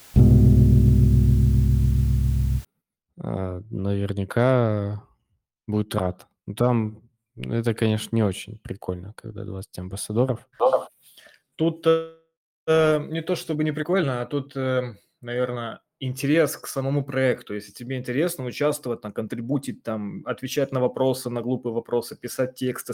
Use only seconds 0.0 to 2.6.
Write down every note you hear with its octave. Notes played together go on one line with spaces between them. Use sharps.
C2 G#2 B2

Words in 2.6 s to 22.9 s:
А, наверняка будет рад. Ну, там это, конечно, не очень прикольно, когда 20 амбассадоров. Тут э, не то чтобы не прикольно, а тут, э, наверное, интерес к самому проекту. Если тебе интересно участвовать, там, контрибутить, там, отвечать на вопросы, на глупые вопросы, писать тексты,